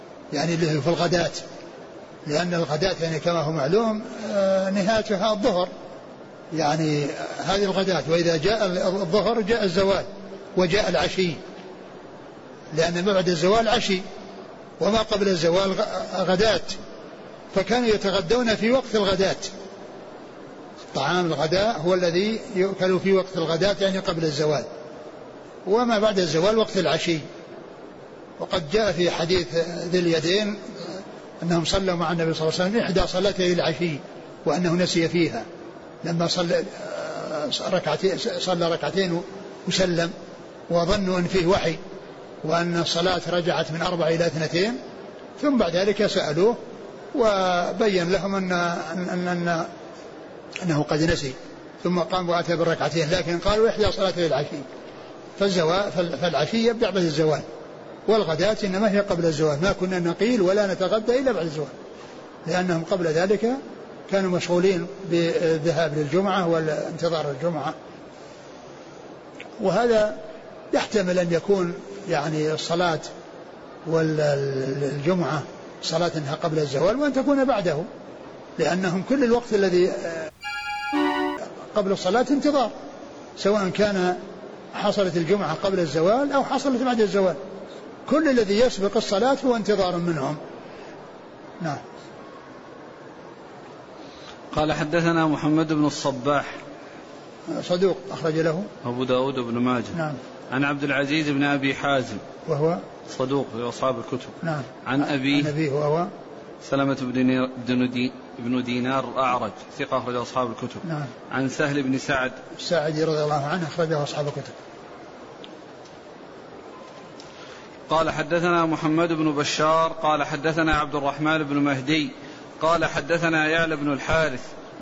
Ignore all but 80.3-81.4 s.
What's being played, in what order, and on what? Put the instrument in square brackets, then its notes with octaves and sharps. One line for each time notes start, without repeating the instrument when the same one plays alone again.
[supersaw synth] G#5 F6 D7
D4 F#4 A#5 B5